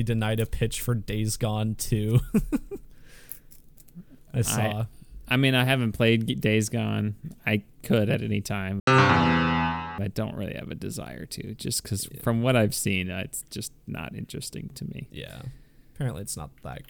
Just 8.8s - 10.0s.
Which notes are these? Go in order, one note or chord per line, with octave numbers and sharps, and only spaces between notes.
C3
G2
E2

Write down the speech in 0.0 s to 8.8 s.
denied a pitch for Days Gone 2 I saw I mean, I haven't played Days Gone. I could at any time.